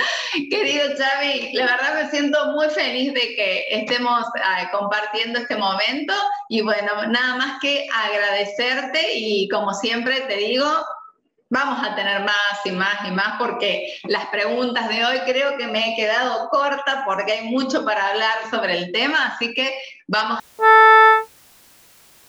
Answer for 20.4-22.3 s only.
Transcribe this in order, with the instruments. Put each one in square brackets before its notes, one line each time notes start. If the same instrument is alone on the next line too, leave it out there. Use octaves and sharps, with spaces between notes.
[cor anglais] A4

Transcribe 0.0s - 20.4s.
Querido Xavi, la verdad me siento muy feliz de que estemos ah, compartiendo este momento y bueno, nada más que agradecerte y como siempre te digo, Vamos a tener más y más y más porque las preguntas de hoy creo que me he quedado corta porque hay mucho para hablar sobre el tema, así que vamos